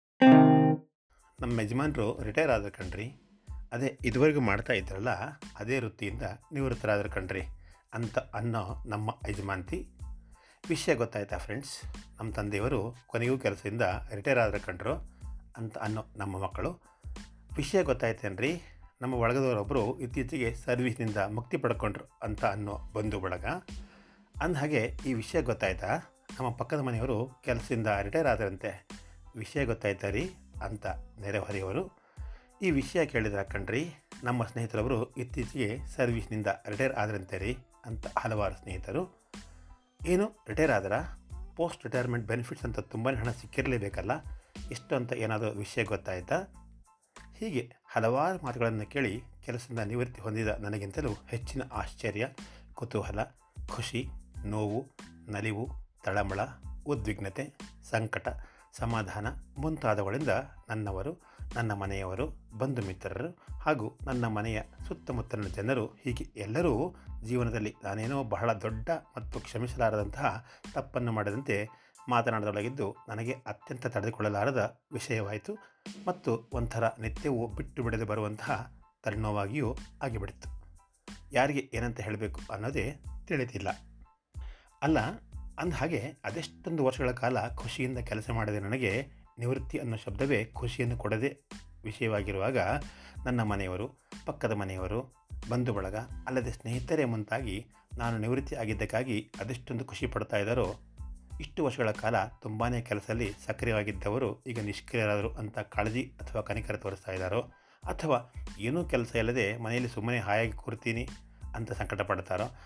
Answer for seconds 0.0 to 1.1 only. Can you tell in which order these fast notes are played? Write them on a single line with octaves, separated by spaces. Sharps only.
C4 C3 D#3